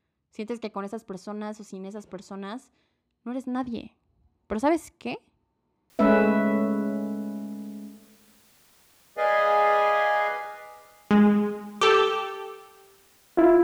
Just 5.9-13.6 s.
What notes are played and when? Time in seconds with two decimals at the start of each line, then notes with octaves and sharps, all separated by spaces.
5.99 G#3 A3 C#4 B4 E5
9.17 G#4 B4 D5 D#5 F5 G#5
11.11 G#3
11.81 G4 A4
13.37 E4 F4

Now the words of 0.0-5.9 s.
Sientes que con esas personas o sin esas personas no eres nadie. Pero ¿sabes qué?